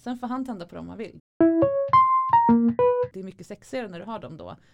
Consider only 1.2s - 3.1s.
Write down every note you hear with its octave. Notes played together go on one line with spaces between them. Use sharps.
E4
C#5
C6
A#5
A#3
B4